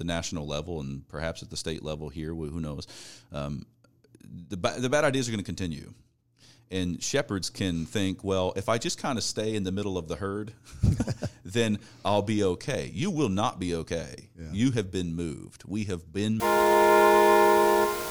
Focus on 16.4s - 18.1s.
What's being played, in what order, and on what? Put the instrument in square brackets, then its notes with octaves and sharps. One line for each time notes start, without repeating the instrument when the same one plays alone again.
[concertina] G#3 F4 A#4 F5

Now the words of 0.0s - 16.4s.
the national level and perhaps at the state level here. Who knows? Um, the the bad ideas are going to continue. And shepherds can think, well, if I just kind of stay in the middle of the herd, then I'll be okay. You will not be okay. Yeah. You have been moved. We have been